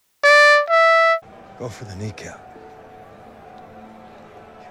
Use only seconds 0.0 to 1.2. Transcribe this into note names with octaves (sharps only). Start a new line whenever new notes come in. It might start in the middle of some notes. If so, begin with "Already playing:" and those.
D5
E5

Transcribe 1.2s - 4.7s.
Go for the kneecap.